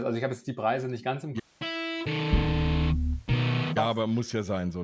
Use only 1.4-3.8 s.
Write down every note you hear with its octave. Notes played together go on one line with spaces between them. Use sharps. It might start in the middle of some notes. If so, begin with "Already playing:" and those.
E4
D#3 A4
D1 B3
B2 D#3 B3